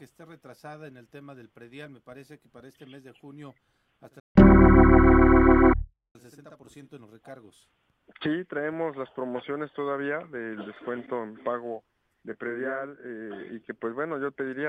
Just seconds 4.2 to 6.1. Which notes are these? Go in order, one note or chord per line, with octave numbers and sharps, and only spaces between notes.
D1 G3 C4 E4 F#4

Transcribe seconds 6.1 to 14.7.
el 60% en los recargos. Sí, traemos las promociones todavía del descuento en pago de predial eh, y que pues bueno, yo pediría